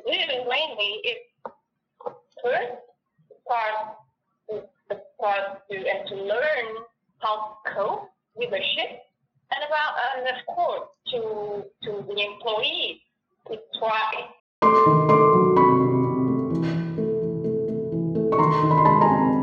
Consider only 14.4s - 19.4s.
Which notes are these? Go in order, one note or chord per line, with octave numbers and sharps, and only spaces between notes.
A3 C6 D6
D#3
A3 C6 D6
F#3
C3 B5 C#6
C3
C3
A3
E3
E3
A3
E3
A3
A3
E3
A3
C#6
D#3 A#5 C6
D#3
B5
C6
G#3 A5 B5
G#5 A#5
C4